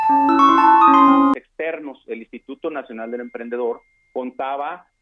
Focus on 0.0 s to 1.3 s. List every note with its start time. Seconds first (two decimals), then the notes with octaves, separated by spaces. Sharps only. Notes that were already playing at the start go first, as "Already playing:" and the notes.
Already playing: A5
0.09 C#4
0.29 E4 E6
0.39 C#6
0.49 E4 C6
0.58 A5
0.68 E4
0.81 D#6
0.88 C#4
0.94 C6
1.08 C4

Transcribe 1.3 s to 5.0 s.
externos. El Instituto Nacional del Emprendedor contaba